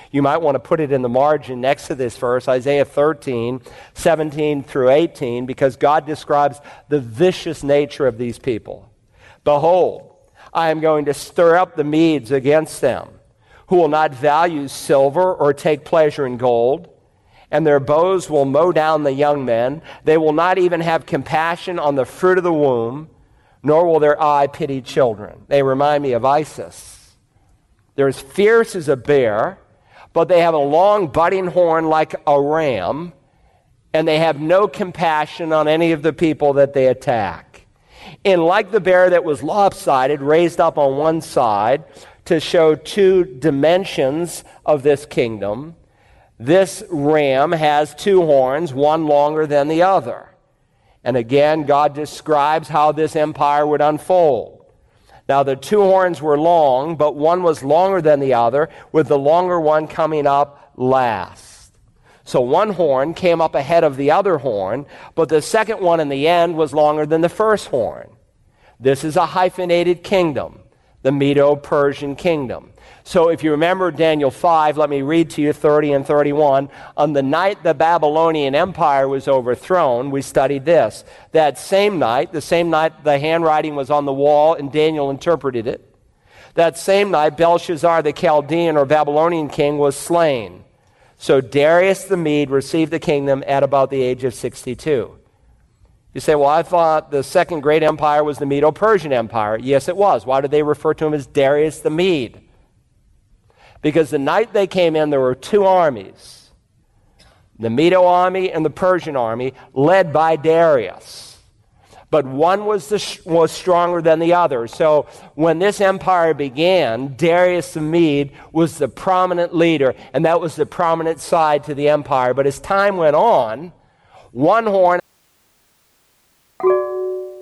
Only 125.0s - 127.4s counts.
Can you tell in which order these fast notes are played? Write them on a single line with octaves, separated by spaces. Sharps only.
F#5 F#4 G#4 D5